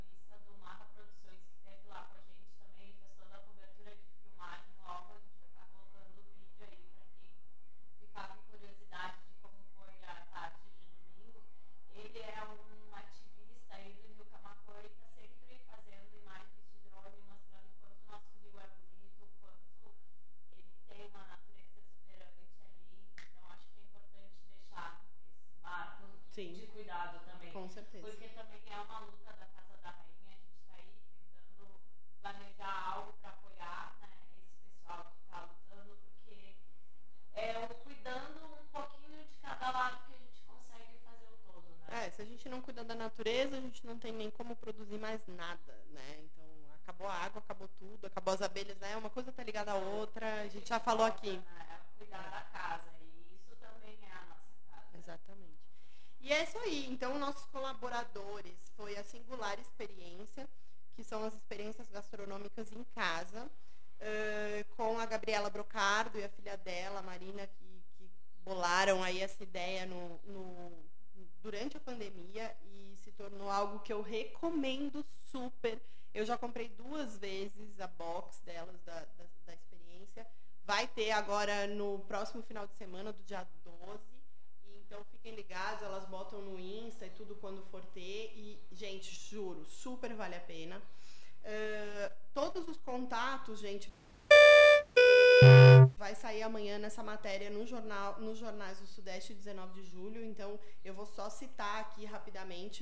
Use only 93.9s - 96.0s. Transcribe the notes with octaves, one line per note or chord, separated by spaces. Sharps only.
D5
B4
C3